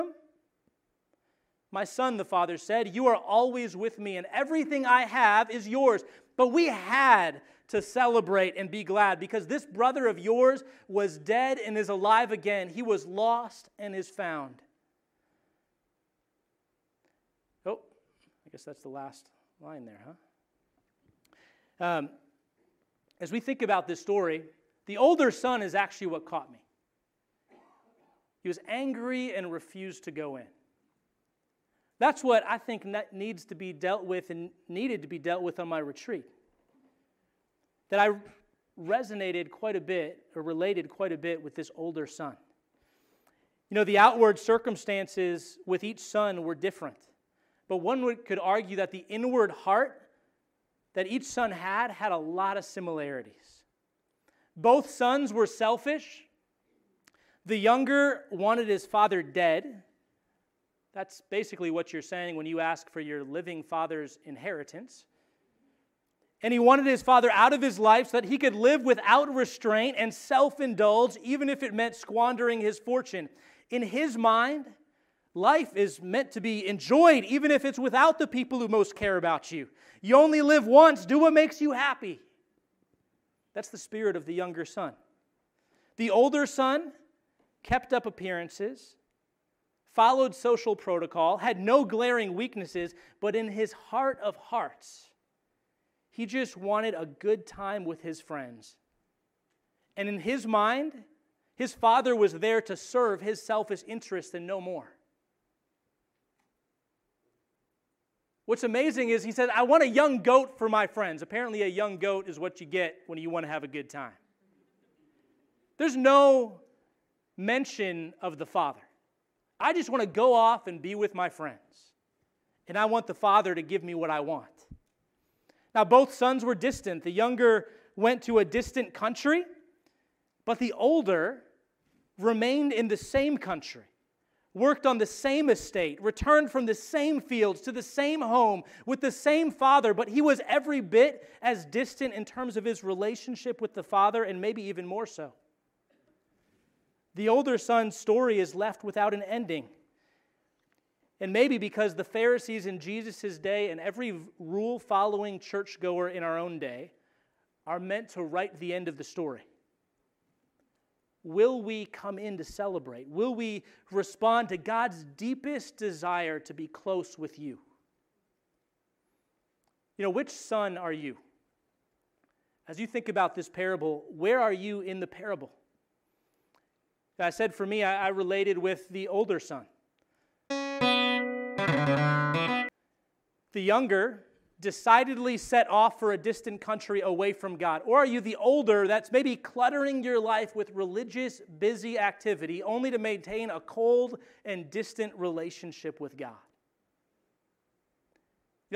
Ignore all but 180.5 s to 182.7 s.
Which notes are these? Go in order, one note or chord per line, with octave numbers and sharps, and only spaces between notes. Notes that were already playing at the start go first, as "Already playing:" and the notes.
Already playing: C#4
B3
G3
E3
C#3
D3
C#3
D3
E3
B3